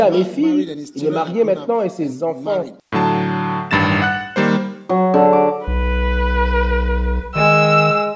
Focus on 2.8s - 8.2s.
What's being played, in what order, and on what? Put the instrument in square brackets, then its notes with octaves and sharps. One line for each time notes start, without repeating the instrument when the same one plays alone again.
[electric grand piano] A2 D3 F#3 A5
A1 G2 D#3 A6 E7
F#5 F#6
D#3 G3 A#3 C5
[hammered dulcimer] F#3
D3
D6
[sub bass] B1 [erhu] B4
[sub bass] D#3 [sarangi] G#3 [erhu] E6